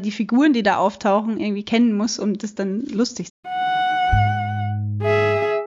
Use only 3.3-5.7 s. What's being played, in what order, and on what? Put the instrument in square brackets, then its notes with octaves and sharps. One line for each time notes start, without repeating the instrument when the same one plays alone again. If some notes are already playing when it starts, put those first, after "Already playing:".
[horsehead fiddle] F#5
[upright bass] G#2
[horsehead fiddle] G#4 E5